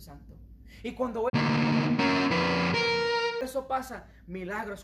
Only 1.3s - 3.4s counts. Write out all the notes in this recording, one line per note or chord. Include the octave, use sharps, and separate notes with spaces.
D2 A#3
C#4 A#4
F2 B4
A#4